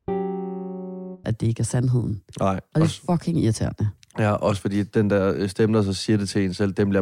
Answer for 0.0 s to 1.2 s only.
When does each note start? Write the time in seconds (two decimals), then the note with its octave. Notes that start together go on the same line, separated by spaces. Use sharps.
0.08 F#3 C#4 G4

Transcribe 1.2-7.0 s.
at det ikke er sandheden. Nej. Og det er fucking irriterende. Ja, også fordi den der stemme, der så siger det til en selv, den bliver